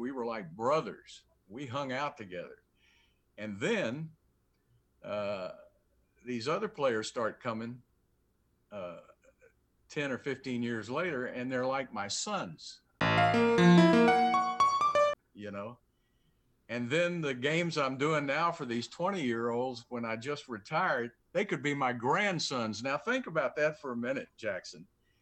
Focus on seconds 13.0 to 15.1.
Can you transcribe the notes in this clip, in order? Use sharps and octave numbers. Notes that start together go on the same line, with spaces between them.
A1
F5
A#3
F3
E4
A#3
F#5
C#6
C#6
D6
D5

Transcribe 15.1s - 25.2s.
you know. And then the games I'm doing now for these 20 year olds when I just retired, they could be my grandsons. Now, think about that for a minute, Jackson